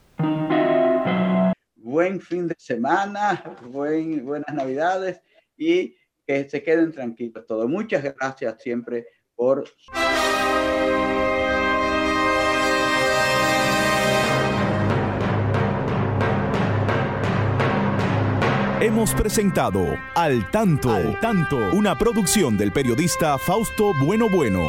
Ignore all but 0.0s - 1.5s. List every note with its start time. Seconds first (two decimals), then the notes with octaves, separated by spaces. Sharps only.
0.19 D#3 D#4
0.50 C4 F4 F#4 D#5 E5
1.05 B2 F#3 C5 E5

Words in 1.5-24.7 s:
buen fin de semana, buen, buenas navidades y que se queden tranquilos todos. Muchas gracias siempre por... Hemos presentado Al Tanto, Al Tanto, una producción del periodista Fausto Bueno Bueno.